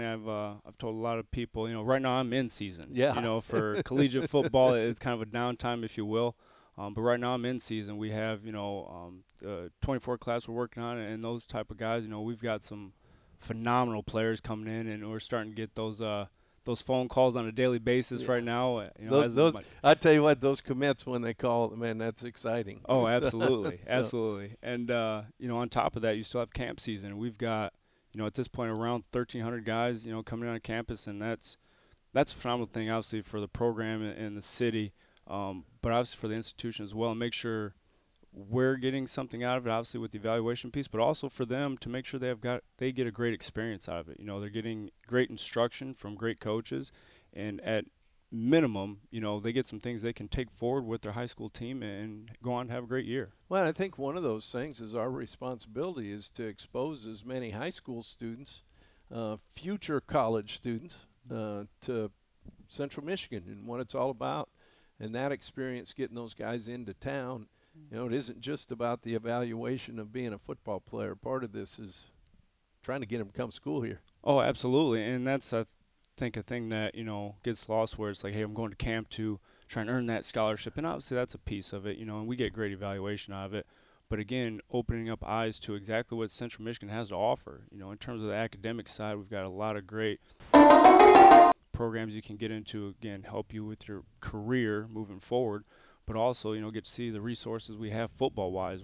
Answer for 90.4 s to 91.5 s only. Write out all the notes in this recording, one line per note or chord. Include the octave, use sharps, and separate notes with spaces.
D4 E4
D#4 F4
E4 F#4
F#4 G#4
F4 G4
D#4 F4